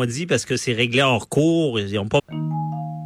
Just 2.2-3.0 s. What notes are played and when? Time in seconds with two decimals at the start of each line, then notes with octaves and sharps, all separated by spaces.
2.29 D#3 A#3 D#4
2.51 G#5
2.72 F5